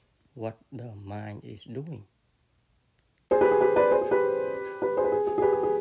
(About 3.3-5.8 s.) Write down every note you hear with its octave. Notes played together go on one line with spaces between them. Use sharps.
G#4 C5
G4 B4
G#4
G4 B4
B4 D5
G#4 C5
G#4
G4 B4
G4 B4
G#4 C5
B4
G#4
G#4
G#4
G4 B4
G#4
G#4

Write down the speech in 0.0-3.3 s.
what the mind is doing.